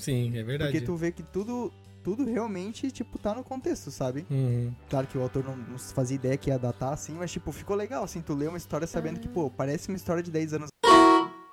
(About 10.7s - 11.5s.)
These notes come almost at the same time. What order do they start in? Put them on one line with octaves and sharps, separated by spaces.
A#4 F#4 E4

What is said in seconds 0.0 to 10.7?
Sim, é verdade. Porque tu vê que tudo, tudo realmente, tipo, tá no contexto, sabe? Uhum. Claro que o autor não, não fazia ideia que ia datar assim, mas tipo, ficou legal, assim, tu lê uma história sabendo que, pô, parece uma história de 10 anos